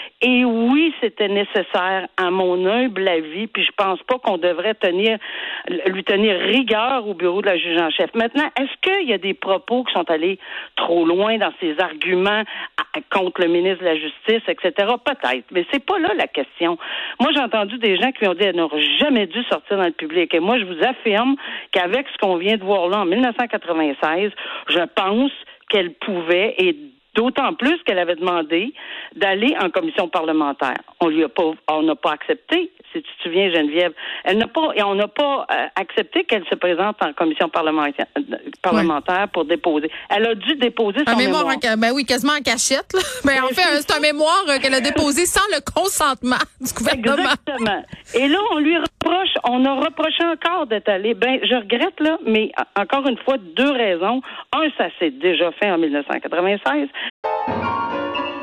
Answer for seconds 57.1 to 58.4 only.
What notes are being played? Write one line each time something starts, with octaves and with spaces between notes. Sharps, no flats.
A4 C5 D#5 F#5 G#5 A5
F#2 A2 F3 F#3 G#3 A#3
A#5 C6 C#6 F6 D7
D4 F4 B4 C#5
C#4 D5 B5 E7 F7